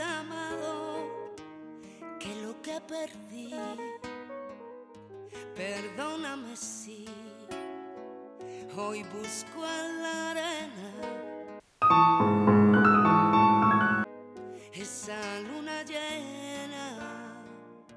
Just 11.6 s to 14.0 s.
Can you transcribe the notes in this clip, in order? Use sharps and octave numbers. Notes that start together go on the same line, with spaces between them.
D#6
E3 A5 C#6
G#2
G#2
G#2 F#6
E6
D#6
E3 A5 C#6
A2 A5 C#6
A2 C#6 E6
G#6
F#6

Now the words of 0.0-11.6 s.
amado que lo que perdí. Perdóname si hoy busco en la arena